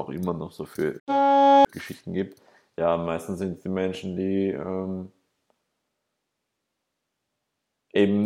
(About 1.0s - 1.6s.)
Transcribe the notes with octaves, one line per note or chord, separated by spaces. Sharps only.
C#4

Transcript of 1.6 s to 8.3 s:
Geschichten gibt. Ja, meistens sind es die Menschen, die ähm, eben